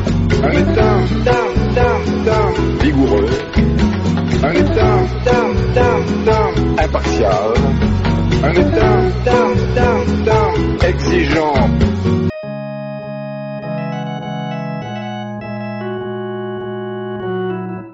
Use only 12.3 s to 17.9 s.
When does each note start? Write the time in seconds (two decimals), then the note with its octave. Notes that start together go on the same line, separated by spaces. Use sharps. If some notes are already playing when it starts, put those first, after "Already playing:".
Already playing: D#5
12.43 C#3 G#3
13.02 C#3 G#3
13.62 C#3 E3 G#3 D#5
13.78 E5
13.92 F#5
14.07 F#5
14.21 C#3 E3 G#3 F#5
14.51 E5
14.81 A#2 G#3 F#5
14.96 E5
15.02 F#5
15.41 A#2 G#3 E5
15.61 E5
15.81 F#4
16.01 A#2 G#3
16.61 A#2 G#3
17.20 A#2 F#3 F#4
17.50 E4
17.69 E4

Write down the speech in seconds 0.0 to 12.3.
Un État vigoureux. Un État impartial. Un État exigeant.